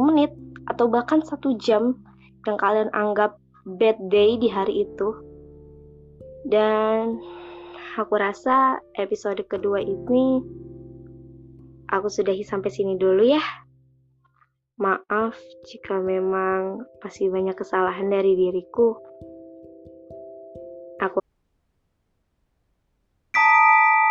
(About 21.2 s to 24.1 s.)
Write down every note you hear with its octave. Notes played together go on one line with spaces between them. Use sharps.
A5 A#5 D#6 B6 D7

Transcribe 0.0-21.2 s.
menit atau bahkan satu jam yang kalian anggap bad day di hari itu. Dan aku rasa episode kedua ini aku sudahi sampai sini dulu ya. Maaf jika memang masih banyak kesalahan dari diriku. Aku